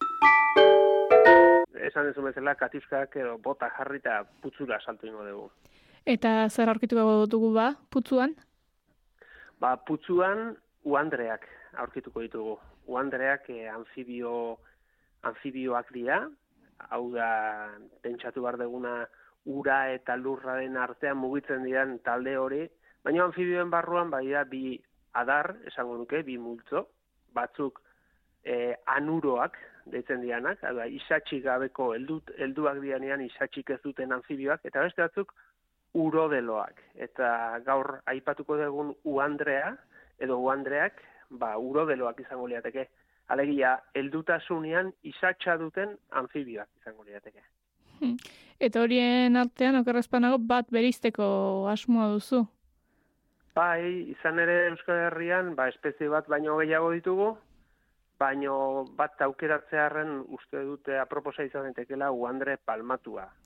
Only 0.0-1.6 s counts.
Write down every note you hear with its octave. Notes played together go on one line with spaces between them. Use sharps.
E6
A5 D6 B6 D7
G4 A4 D5 G#5 G6 G7
A4 B4 E5 F#5
F4 C5 E5 A#5 F#6 A#6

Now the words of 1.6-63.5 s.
esan dezu bezala, katifkak edo bota jarri eta putzura saltu ingo dugu. Eta zer aurkituko dugu ba, putzuan? Ba, putzuan uandreak aurkituko ditugu. Uandreak eh, anfibio, anfibioak dira, hau da, pentsatu behar deguna ura eta lurraren artean mugitzen diren talde hori, baina anfibioen barruan bai da bi adar, esango nuke, bi multzo, batzuk eh, anuroak deitzen dianak, da, isatxik gabeko heldut, helduak dianean isatxik ez duten anfibioak, eta beste batzuk urodeloak. Eta gaur aipatuko dugun uandrea, edo uandreak, ba, urodeloak izango liateke. Alegia, heldutasunean isatxa duten anfibioak izango liateke. Eta horien artean, okerrezpanago, bat berizteko asmoa duzu. Bai, izan ere Euskal Herrian, ba, espezie bat baino gehiago ditugu, baino bat aukeratzearen uste dute aproposa izan daitekela uandre palmatua.